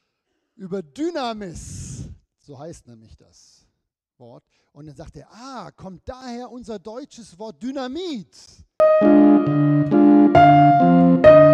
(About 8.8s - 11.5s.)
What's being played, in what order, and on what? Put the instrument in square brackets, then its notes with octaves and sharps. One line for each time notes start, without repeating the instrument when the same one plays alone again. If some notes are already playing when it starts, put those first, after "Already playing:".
Already playing: [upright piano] D#5
[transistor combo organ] G#3 D4 F4
D3
G#3 D4 F4
[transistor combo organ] D3 [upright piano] F5
[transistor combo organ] F3 C4
[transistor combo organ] D3 [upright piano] D#5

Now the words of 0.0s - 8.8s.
über Dynamis, so heißt nämlich das Wort. Und dann sagt er, ah, kommt daher unser deutsches Wort Dynamit.